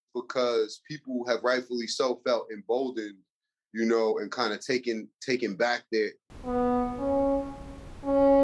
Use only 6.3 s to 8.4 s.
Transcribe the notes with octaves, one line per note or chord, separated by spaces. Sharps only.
B3
C#4
C#4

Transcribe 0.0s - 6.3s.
Because people have rightfully so felt emboldened, you know, and kind of taken taken back their